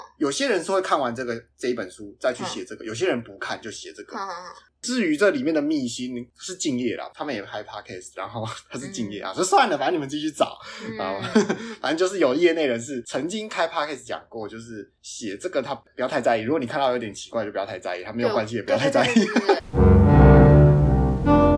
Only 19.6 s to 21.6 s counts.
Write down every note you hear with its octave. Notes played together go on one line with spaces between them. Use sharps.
C#2 F#2
C2 D3
D2
C2
F1 D4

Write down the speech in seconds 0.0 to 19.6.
有些人是会看完这个这一本书再去写这个，有些人不看就写这个。至于这里面的秘辛是敬业啦，他们也拍 podcast，然后他是敬业啊，所以算了，反正你们继续找 啊，反正就是有业内人士曾经开 podcast 讲过，就是写这个他不要太在意，如果你看到有点奇怪，就不要太在意，他没有关系，也不要太在意。